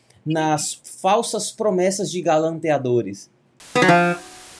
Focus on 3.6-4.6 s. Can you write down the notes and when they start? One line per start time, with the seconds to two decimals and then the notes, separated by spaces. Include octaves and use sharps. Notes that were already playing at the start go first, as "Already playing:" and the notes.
3.75 B3
3.82 F#3
3.88 F3